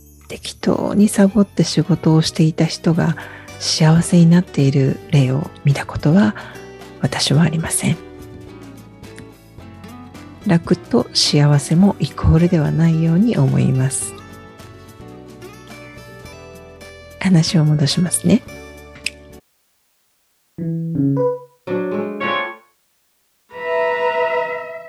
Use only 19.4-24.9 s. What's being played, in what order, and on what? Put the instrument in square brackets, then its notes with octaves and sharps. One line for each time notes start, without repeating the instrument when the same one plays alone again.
[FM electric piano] E3
C#3
B4
[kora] F#3 D4
G#3 A3
[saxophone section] F2 C#5 [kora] A3 D4 F4
[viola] B4 A#5 [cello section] E5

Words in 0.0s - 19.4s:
適当にサボって仕事をしていた人が幸せになっている例を見たことは私はありません。楽と幸せもイコールではないように思います。話を戻しますね。